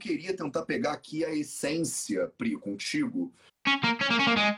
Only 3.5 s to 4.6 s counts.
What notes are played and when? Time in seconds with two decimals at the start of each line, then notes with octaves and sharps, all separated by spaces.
3.67 C#4
3.84 A#3
4.01 C#4
4.10 A#3
4.19 C#4
4.27 A#3
4.36 G#3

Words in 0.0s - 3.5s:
queria tentar pegar aqui a essência, Pri, contigo.